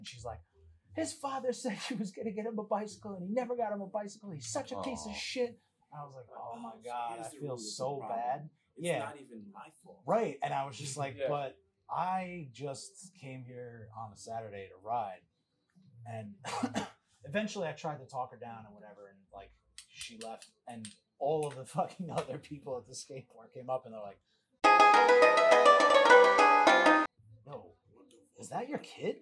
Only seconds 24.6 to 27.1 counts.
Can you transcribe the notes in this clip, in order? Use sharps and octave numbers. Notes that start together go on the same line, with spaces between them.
F3 G#4
G#4
G#3 B3 A#4
B4
F3 D#5
E5
G#3 B3 D#5
D5
D3 D5
D5
C#5
A#4
G3 C4 B4
G4
D3 G#4
G3 C4 F4
D#4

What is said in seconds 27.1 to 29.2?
yo, is that your kid?